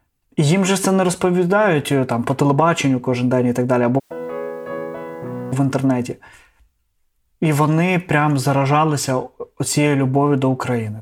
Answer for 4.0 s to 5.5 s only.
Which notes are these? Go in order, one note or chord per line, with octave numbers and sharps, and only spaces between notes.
E3 B3 B4 E5
G#4 C#5
E3 B3 G#4 C#5
B4 E5
B2 F#3 B3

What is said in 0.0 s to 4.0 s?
і їм же це не розповідають там по телебаченню кожен день і так далі, або